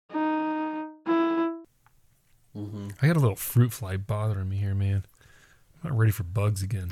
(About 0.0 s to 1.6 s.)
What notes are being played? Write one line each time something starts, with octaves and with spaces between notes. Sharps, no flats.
D#4
E4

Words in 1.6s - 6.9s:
Mm-hmm. I got a little fruit fly bothering me here, man. I'm not ready for bugs again.